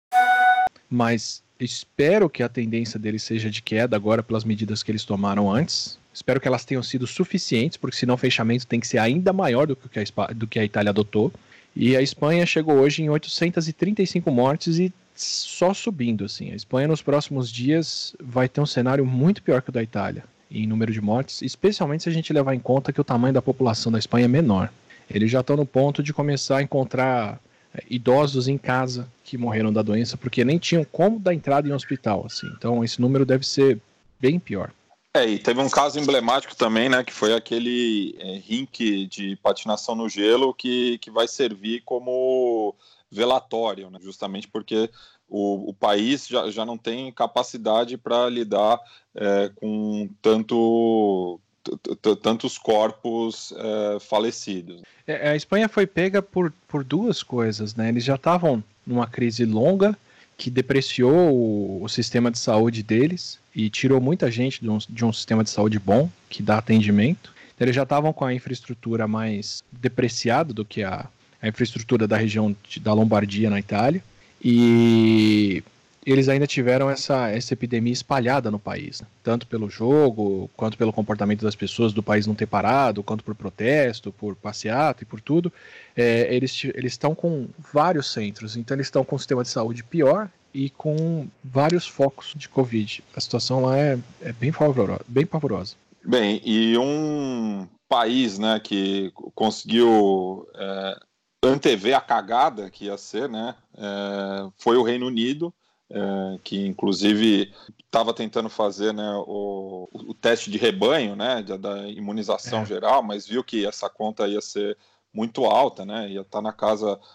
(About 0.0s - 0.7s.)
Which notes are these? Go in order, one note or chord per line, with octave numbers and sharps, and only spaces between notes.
F#5